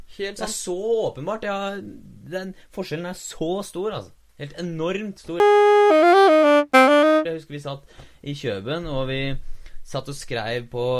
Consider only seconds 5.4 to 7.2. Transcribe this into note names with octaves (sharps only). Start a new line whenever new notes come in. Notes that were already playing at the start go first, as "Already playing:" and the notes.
Already playing: G#4
D#4
F4
G4
D#4
D4
C4
D4
D#4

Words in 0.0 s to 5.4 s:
helt Det er sant. så åpenbart. Ja, den forskjellen er så stor, altså. Helt enormt stor.